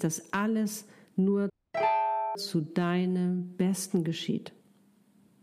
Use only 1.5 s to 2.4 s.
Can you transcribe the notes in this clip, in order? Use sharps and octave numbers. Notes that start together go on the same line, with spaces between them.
G#4 E5 G5 A5